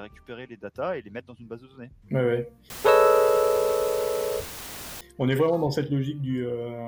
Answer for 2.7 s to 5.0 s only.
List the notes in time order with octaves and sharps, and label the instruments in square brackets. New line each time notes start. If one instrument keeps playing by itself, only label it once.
[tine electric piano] G#4 A4 B4 C#5 D#5 E6